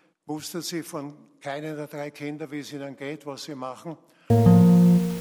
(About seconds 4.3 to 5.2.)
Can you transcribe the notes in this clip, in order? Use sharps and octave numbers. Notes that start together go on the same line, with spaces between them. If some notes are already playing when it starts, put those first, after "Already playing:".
Already playing: A2 A#3
F3